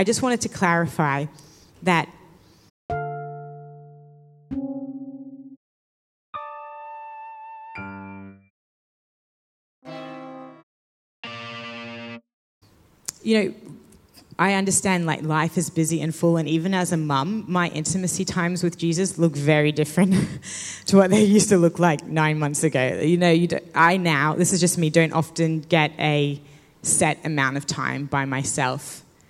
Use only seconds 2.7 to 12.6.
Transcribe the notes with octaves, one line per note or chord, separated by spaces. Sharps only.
D3 A4 F5
C4 C#4
D5 A5 D6 D#6
G2 F6 D7
B2 D#3 C4 E4
A#3 D5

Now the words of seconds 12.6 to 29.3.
you know, I understand like life is busy and full, and even as a mum, my intimacy times with Jesus look very different to what they used to look like nine months ago. You know, you I now, this is just me, don't often get a set amount of time by myself